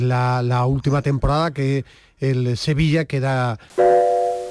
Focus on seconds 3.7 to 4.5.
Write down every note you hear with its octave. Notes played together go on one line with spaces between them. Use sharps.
F#4 B4 D5 F5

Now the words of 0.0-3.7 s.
la, última temporada que el Sevilla queda...